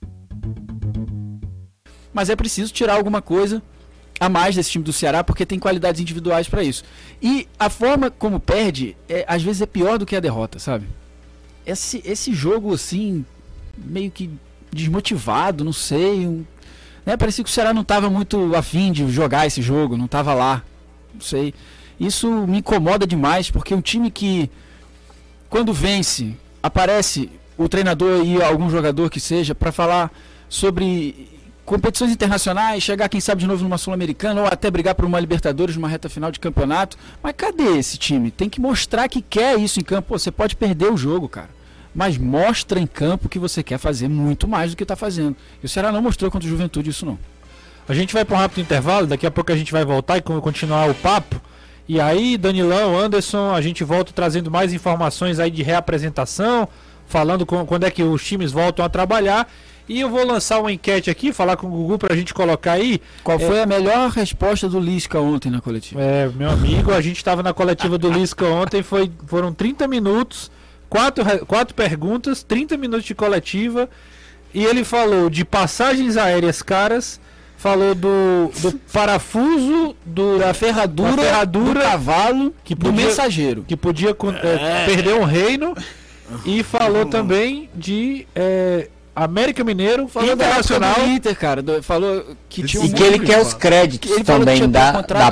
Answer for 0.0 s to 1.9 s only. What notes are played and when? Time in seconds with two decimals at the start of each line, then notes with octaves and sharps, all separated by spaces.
0.02 F#2
0.31 G#2
0.43 A2
0.56 G#2
0.69 A2
0.82 G#2
0.94 A2
1.08 G#2
1.43 F#2